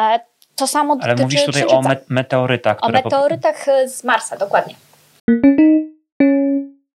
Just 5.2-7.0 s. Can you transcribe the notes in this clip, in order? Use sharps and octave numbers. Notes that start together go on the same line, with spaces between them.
A#3
C#4
D#4
C#4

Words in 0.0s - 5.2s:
To samo Ale mówisz tutaj o meteorytach. O meteorytach z Marsa, dokładnie.